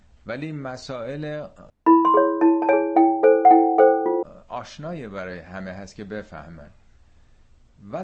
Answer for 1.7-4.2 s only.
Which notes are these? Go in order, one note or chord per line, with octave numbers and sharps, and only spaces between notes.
E4 B5
C6
G#4 C#5
E4 A5
A5
G#4 C#5 G#5
E4 G5
A4 C5 G#5
F#5
E4 G5
A4 C5 G5
F4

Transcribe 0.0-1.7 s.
ولی مسائل